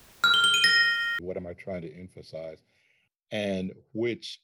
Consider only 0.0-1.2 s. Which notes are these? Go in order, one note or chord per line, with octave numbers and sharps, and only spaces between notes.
F6
G7
G7
D#7
A#6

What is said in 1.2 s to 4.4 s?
what am i trying to emphasize and which